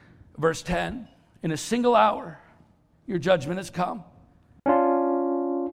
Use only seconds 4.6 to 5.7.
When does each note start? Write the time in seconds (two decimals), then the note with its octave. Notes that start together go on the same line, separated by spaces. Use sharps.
4.66 C#4 D4 F4